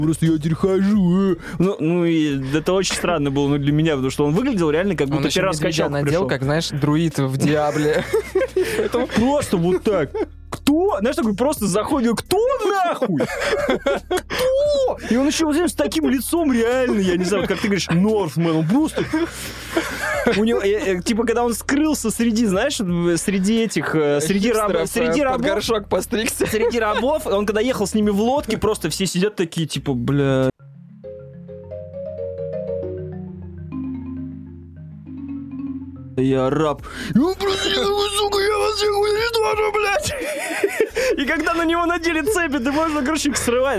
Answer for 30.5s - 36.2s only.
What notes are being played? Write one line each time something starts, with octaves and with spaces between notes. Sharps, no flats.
C#3
F3
G#3
F2 G#4 C5
C#3
F3
F#2 G#4 C5
F#2
C5 D#5
D#3
F#3 C#5
F#2 D#5
F#2 A#4 C#5
D#3 A#4 C#5
F#3 C5 D#5
F#2 A#4 C#5
F#2 D#4 F#4
D#3
F#3
F2
F2
D#3
G#3 C4 D#4
F2 C4
A#3
F2 C4
D#3 C4
G#3
F2
F2
D#3
G#3
F2 C4 D#4
A#3 C#4
F2
A#3 C#4
C3
F3 C4
C#4
F2 C4
F2
C3